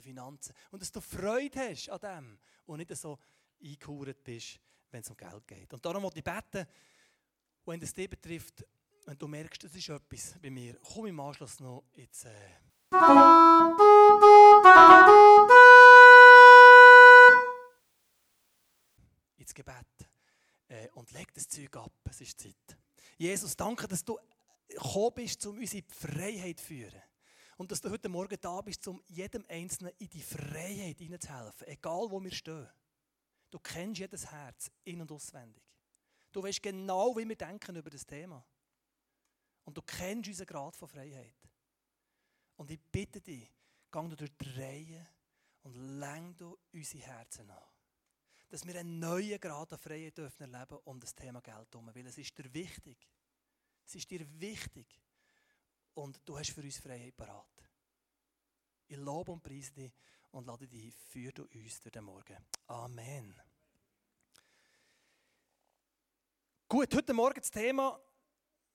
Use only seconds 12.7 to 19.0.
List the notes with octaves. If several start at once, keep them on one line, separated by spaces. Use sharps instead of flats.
F#4
E4
C#4
E4
G#4
G#4
F#4
E4
F#4
G#4
B4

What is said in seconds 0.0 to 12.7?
Finanzen und dass du Freude hast an dem und nicht so eingehauert bist, wenn es um Geld geht. Und darum möchte ich beten, wenn das dich betrifft, wenn du merkst, das ist etwas bei mir, komm im Anschluss noch ins, äh,